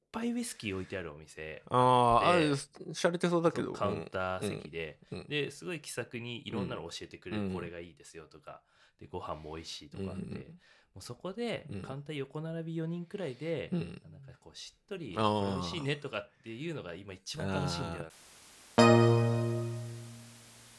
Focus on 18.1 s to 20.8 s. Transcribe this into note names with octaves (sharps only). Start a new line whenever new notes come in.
A#2 D#5 D#7